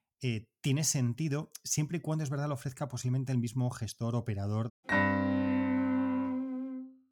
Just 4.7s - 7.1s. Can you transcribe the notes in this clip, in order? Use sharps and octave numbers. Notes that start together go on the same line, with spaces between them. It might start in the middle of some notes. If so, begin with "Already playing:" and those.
G2 C4 A#6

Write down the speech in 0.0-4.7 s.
eh, tiene sentido siempre y cuando es verdad lo ofrezca posiblemente el mismo gestor operador